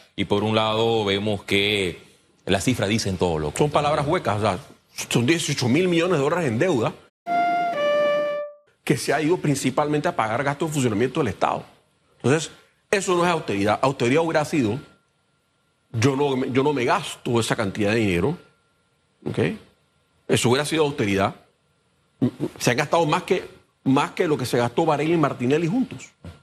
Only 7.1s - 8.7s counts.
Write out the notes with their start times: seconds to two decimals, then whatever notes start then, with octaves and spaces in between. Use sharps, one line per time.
7.29 F5
7.77 D5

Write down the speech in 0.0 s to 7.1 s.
Y por un lado vemos que las cifras dicen todo lo que... Son palabras huecas, o sea, son 18 mil millones de dólares en deuda